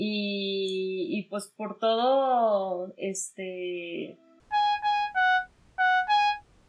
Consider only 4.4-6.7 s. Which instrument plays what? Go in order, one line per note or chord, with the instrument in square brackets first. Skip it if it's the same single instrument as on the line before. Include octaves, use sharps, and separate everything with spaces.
[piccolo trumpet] G#5
G#5
F#5
F#5
G#5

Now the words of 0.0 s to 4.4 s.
y, y pues por todo, este...